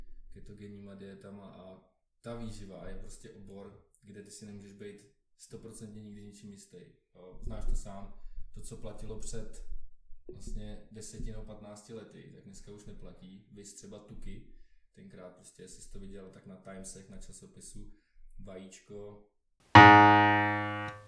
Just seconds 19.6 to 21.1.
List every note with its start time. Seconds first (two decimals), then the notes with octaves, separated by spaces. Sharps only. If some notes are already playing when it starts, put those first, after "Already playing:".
19.75 G#2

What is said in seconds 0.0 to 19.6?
ketogenníma dietama a ta výživa je prostě obor, kde ty si nemůžeš být stoprocentně nikdy ničím jistý. Jo. Znáš to sám, to, co platilo před vlastně 10 nebo 15 lety, tak dneska už neplatí. Vy třeba tuky, tenkrát prostě, jestli jsi to viděl, tak na Timesech, na časopisu, vajíčko,